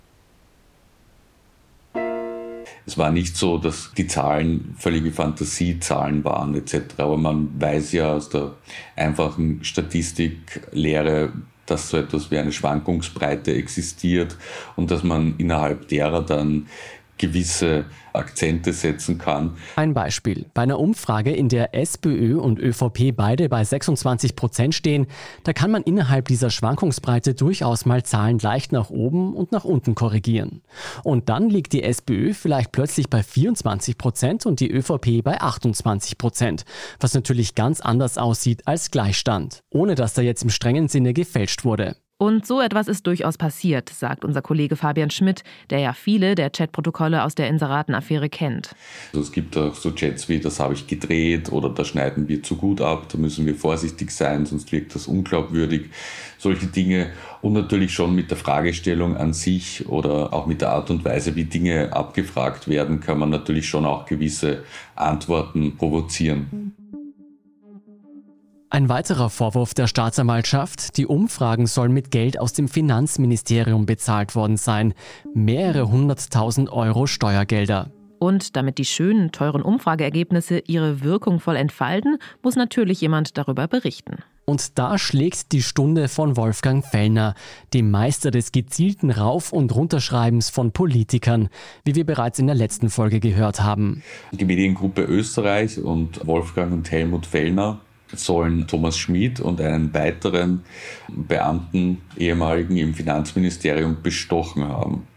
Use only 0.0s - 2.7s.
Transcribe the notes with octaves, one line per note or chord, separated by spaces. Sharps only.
A#3 F4 E5 B6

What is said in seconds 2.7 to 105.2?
es war nicht so, dass die Zahlen völlige Fantasiezahlen waren etc. Aber man weiß ja aus der einfachen Statistiklehre, dass so etwas wie eine Schwankungsbreite existiert und dass man innerhalb derer dann gewisse Akzente setzen kann. Ein Beispiel. Bei einer Umfrage, in der SPÖ und ÖVP beide bei 26 Prozent stehen, da kann man innerhalb dieser Schwankungsbreite durchaus mal Zahlen leicht nach oben und nach unten korrigieren. Und dann liegt die SPÖ vielleicht plötzlich bei 24 Prozent und die ÖVP bei 28 Prozent, was natürlich ganz anders aussieht als Gleichstand, ohne dass da jetzt im strengen Sinne gefälscht wurde. Und so etwas ist durchaus passiert, sagt unser Kollege Fabian Schmidt, der ja viele der Chatprotokolle aus der Inseraten-Affäre kennt. Also es gibt auch so Chats wie, das habe ich gedreht oder da schneiden wir zu gut ab, da müssen wir vorsichtig sein, sonst wirkt das unglaubwürdig. Solche Dinge und natürlich schon mit der Fragestellung an sich oder auch mit der Art und Weise, wie Dinge abgefragt werden, kann man natürlich schon auch gewisse Antworten provozieren. Ein weiterer Vorwurf der Staatsanwaltschaft, die Umfragen sollen mit Geld aus dem Finanzministerium bezahlt worden sein. Mehrere hunderttausend Euro Steuergelder. Und damit die schönen, teuren Umfrageergebnisse ihre Wirkung voll entfalten, muss natürlich jemand darüber berichten. Und da schlägt die Stunde von Wolfgang Fellner, dem Meister des gezielten Rauf- und Runterschreibens von Politikern, wie wir bereits in der letzten Folge gehört haben. Die Mediengruppe Österreich und Wolfgang und Helmut Fellner sollen Thomas Schmid und einen weiteren Beamten, ehemaligen im Finanzministerium, bestochen haben.